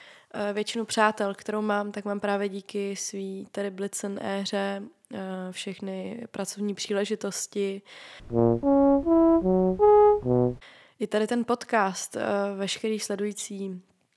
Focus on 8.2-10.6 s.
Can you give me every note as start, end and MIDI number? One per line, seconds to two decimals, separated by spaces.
8.32 8.53 46
8.63 8.97 61
9.05 9.37 64
9.44 9.71 54
9.79 10.14 68
10.24 10.48 47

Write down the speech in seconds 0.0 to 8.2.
eh, většinu přátel, kterou mám, tak mám právě díky svý tady Blitzen éře, eh, všechny pracovní příležitosti,